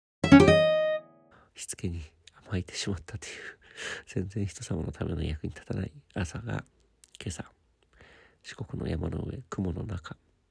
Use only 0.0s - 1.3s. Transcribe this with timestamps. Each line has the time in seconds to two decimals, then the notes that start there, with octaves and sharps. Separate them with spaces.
0.24 E5
0.32 C#4
0.40 G4
0.48 D#5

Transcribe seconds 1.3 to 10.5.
しつけに甘えてしまったという。全然人様のための役に立たない朝が今朝、四国の山の上、雲の中、